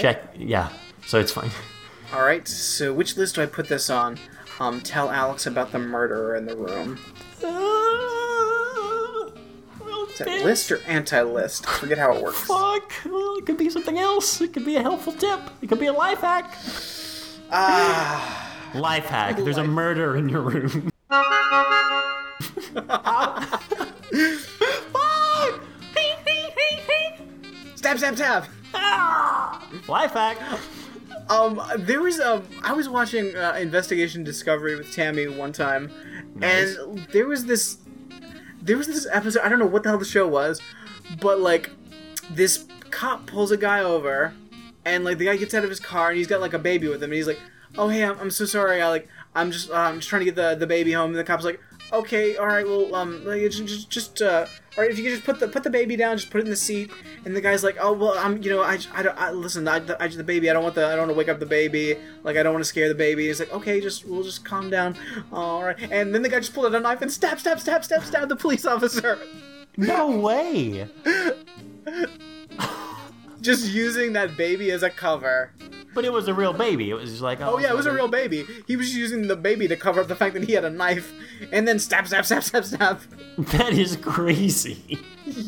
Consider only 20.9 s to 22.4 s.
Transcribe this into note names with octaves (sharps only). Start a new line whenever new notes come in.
C#4 F6
D#6
G#4 F#6
F6
C#4 D#6
G#4 F6
C#4